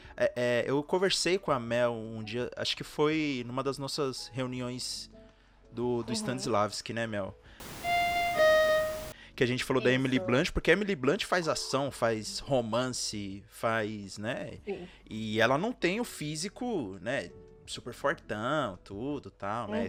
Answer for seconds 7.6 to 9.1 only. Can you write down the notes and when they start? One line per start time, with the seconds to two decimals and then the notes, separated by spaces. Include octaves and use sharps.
7.85 F5
8.36 D#5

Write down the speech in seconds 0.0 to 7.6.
é, é, eu conversei com a Mel um dia, acho que foi numa das nossas reuniões do, do Uhum. Stanislavski, né, Mel?